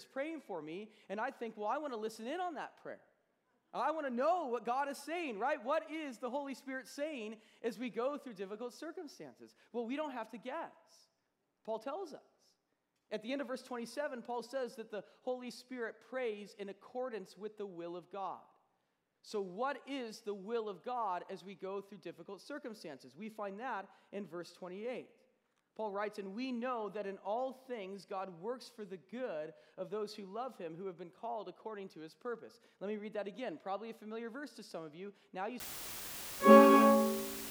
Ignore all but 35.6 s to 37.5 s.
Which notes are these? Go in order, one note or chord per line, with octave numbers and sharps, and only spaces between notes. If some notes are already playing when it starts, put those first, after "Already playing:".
A3 C#4 G4 C#5